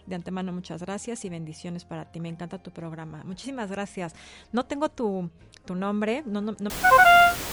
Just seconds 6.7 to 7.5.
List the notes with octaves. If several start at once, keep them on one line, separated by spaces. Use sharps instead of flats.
F#5
C5
F#5
F5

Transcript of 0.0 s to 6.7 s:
De antemano, muchas gracias y bendiciones para ti. Me encanta tu programa. Muchísimas gracias. No tengo tu, tu nombre, no, no,